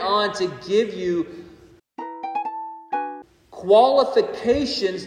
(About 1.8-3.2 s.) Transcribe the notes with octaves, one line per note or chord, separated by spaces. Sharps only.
E4 G#4 B4 A#5
G5
G#5
A5
D4 F#4 B4 G#5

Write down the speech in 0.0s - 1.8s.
on to give you